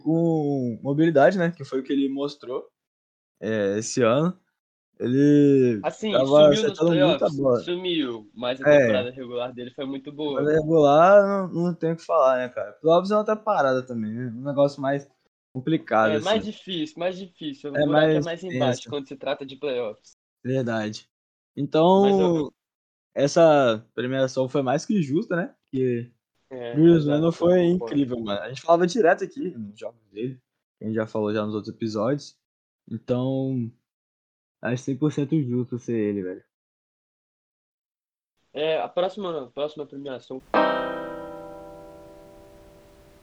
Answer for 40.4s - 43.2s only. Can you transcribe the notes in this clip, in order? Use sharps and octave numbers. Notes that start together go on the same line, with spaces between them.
E3 G3 C4 D#4